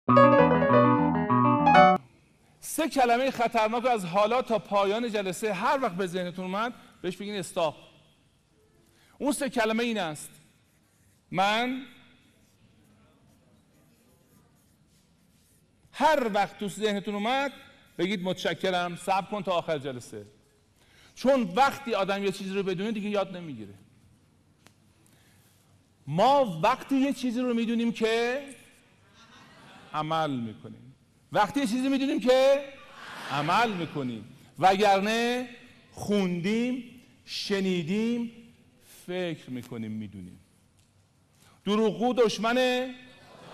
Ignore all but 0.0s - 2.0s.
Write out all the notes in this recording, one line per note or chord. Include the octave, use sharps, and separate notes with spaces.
B2
C#5
D4
C#5
E2 B4
B4
G#3
C#5
B2 B4 D5
D4
E2
G#3
B2
D4
E2
G#5
F#3 D5 F#5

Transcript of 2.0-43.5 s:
سه کلمه خطرناک از حالا تا پایان جلسه هر وقت به ذهنتون اومد بهش بگین استاپ. اون سه کلمه این است. من هر وقت تو ذهنتون اومد بگید متشکرم صبر کن تا آخر جلسه. چون وقتی آدم یه چیزی رو بدونه دیگه یاد نمی‌گیره. ما وقتی یه چیزی رو می‌دونیم که عمل می‌کنیم. وقتی یه چیزی می‌دونیم که عمل می‌کنیم. وگرنه خوندیم شنیدیم فکر می‌کنیم می‌دونیم. دروغگو دشمنه